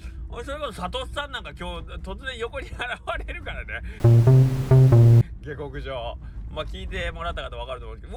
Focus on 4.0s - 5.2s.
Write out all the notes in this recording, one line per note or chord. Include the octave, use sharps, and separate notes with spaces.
A#2
C3
C3
A#2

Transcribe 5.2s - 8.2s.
下克上。まあ聞いてもらった方分かると思うんですけど。